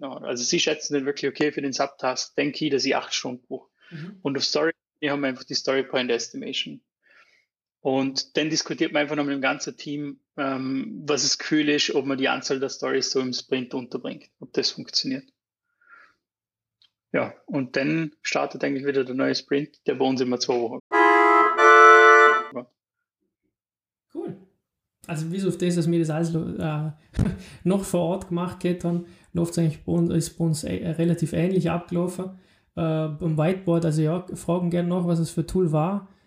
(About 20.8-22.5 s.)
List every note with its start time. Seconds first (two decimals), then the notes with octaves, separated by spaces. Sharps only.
20.92 E4 F4 G#4 E5
21.58 F4 A4 D5 E5 D6 F#6